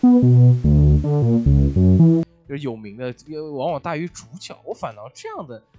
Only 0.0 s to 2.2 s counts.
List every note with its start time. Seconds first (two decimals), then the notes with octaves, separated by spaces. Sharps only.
0.03 B3
0.23 B2
0.64 D2
1.04 D3
1.22 A#2
1.46 C#2
1.76 F#2
1.99 E3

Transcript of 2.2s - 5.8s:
就是有名的，往往大于主角。我反倒这样的